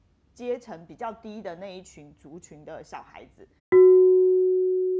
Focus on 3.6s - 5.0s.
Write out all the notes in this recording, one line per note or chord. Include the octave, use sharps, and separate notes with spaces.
F#4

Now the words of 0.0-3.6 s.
阶层比较低的那一群族群的小孩子，